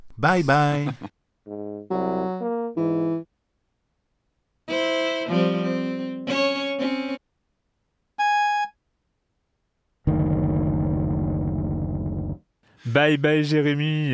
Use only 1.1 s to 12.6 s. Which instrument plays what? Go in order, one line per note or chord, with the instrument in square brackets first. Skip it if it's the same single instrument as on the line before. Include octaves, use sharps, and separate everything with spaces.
[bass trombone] G#2
[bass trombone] C2 [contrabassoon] F#3
[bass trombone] A#3
[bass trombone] G#2 [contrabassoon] E3
[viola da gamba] E4 C5
F3 G3 C4
C4
C#4 C#5
C4 C#4
[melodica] G#5
[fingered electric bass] F#1 D2 D#3